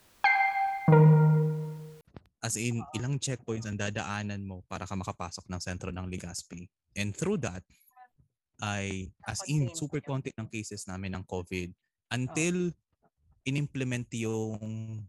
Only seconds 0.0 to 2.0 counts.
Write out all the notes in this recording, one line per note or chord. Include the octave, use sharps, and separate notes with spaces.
G5 C7
D#3 A#4